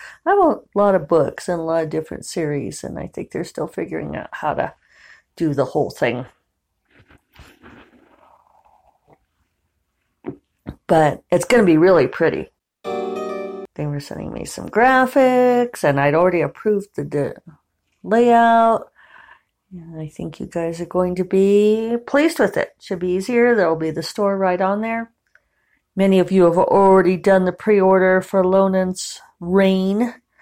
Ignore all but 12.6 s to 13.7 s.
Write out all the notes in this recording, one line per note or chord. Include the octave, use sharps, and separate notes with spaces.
G2 F#3 A#3 D5
D#5
D5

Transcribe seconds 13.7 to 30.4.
They were sending me some graphics, and I'd already approved the layout. I think you guys are going to be pleased with it. Should be easier. There will be the store right on there. Many of you have already done the pre-order for Lonen's Rain,